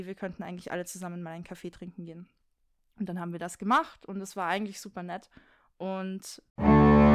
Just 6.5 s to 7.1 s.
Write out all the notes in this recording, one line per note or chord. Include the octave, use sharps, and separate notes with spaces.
D2 D3 A3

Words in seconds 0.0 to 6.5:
wir könnten eigentlich alle zusammen mal einen Kaffee trinken gehen. Und dann haben wir das gemacht und es war eigentlich super nett. Und